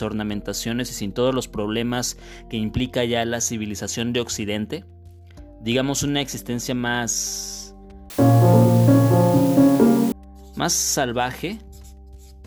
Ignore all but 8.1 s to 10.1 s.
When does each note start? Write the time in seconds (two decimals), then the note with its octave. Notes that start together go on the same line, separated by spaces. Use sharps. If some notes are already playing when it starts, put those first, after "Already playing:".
8.18 A#2 C#4
8.41 F3
8.53 A#3
8.65 A#2
8.87 C#3 C#4
9.11 F3
9.33 C#3
9.57 C#3 C#4
9.79 G3 A#3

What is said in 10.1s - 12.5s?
más salvaje,